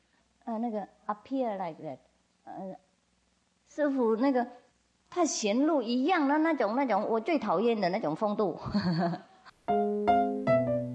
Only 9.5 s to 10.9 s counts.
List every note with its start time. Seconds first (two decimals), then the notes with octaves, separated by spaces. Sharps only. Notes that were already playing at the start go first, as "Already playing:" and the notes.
9.68 G#3 F5
10.08 C4 F5
10.47 B2 E5
10.67 D5